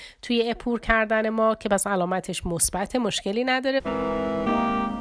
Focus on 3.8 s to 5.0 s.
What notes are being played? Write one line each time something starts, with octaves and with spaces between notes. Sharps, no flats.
G#2 E3 C4 A#4
A#3 D#4 G4